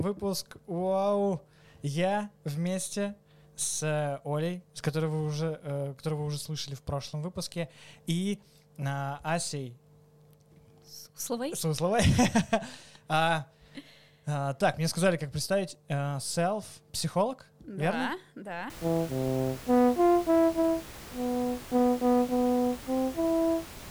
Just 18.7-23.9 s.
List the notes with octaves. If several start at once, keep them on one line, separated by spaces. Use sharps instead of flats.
E3
C3
B3
F4
E4
E4
B3
B3
B3
B3
C4
E4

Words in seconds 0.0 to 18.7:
выпуск. Вау! Я вместе с Олей, с которой вы уже, э, которого вы уже слышали в прошлом выпуске, и э, Асей. Сусловой? Сусловой. а, а, так, мне сказали, как представить. Uh, self-психолог, Да, верно? да.